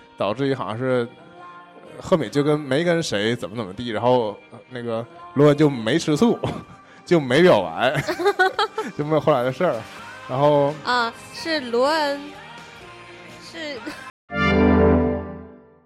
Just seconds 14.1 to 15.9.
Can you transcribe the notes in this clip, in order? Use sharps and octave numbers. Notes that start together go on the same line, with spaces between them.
E2 D3 G3 D5 F5